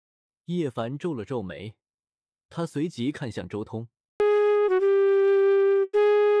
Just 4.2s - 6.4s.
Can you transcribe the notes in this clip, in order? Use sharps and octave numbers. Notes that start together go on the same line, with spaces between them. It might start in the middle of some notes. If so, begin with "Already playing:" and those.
Already playing: G#4
F#4
G4
G#4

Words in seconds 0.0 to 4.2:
叶凡皱了皱眉，他随即看向周通